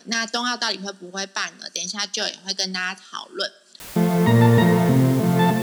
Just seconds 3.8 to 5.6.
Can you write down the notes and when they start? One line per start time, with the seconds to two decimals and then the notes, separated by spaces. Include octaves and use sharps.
3.96 F3 A3
4.26 A#2 A#5
4.41 A5
4.58 A3 A#5
4.62 F3
4.89 C3
5.19 F3 A3
5.39 A5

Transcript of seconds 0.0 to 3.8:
那冬奥到底会不会办呢？等一下就也会跟大家讨论。